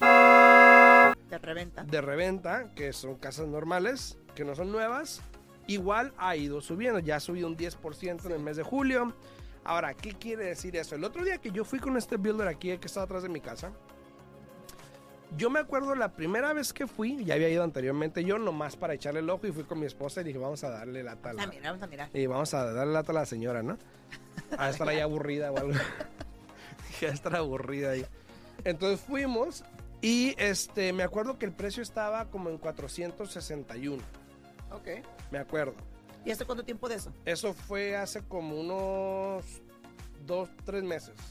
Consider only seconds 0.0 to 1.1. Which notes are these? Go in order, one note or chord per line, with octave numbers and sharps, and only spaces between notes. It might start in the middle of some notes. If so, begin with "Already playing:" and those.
B3 G#4 C#5 F5 E6